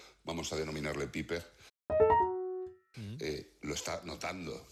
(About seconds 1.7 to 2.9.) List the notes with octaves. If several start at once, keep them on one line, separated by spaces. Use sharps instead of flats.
D#5
A4
A#5
F#4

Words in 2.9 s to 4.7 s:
eh, lo está notando.